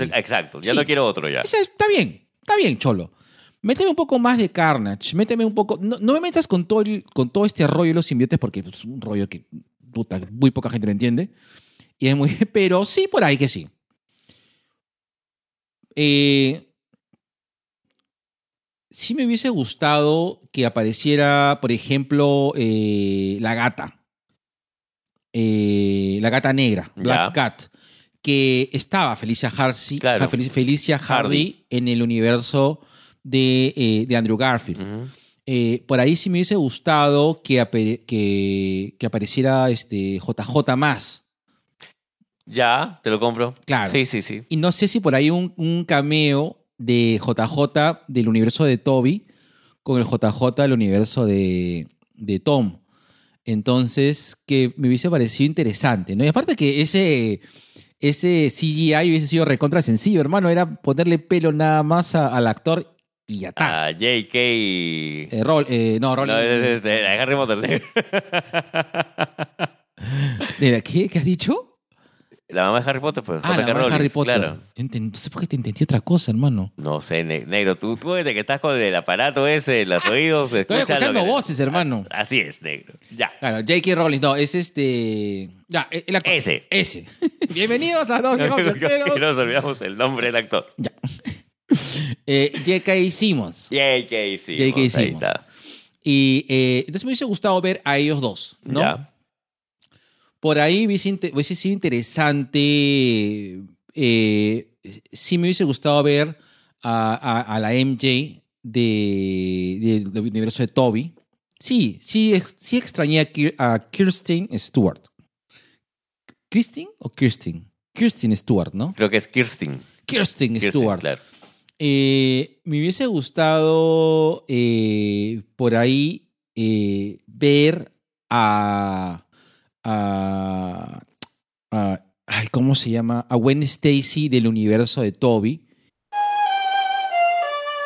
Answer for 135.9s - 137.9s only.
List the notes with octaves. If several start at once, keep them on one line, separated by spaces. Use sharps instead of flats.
G#5
G5
F5
D5